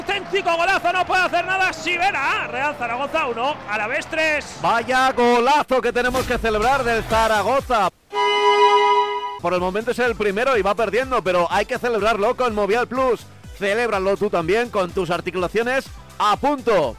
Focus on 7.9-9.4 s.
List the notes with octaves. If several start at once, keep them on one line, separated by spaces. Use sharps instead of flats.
G#4 B5